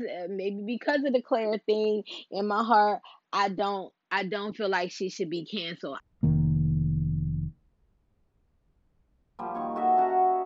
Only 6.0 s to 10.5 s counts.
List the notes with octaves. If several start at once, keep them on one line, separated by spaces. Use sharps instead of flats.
F1 D#3 A#3
A#2 F3 G3
D#3 D#4 C#5 C#6
F#4 A4 D#5 E5
C#4 F#4 F#5 A#5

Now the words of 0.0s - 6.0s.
maybe because of the Claire thing in my heart I don't I don't feel like she should be canceled.